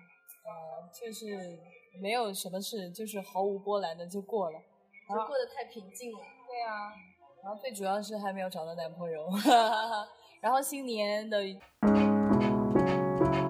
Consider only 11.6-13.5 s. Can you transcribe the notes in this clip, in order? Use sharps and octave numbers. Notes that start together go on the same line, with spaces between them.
G#2 G#3 C#4
C#2 B2 G#3 E4
C#3 F#3 C#4
C#3 F#3 E4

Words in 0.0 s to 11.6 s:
呃，就是没有什么事，就是毫无波澜的就过了，就过得太平静了。对啊，然后最主要是还没有找到男朋友，然后新年的